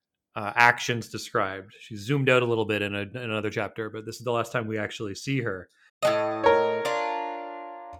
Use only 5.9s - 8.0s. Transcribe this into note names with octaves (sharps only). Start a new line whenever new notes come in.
A2 G#3 D#5
A#4 C#5
D4 F4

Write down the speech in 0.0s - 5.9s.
uh, actions described. She's zoomed out a little bit in, a, in another chapter, but this is the last time we actually see her.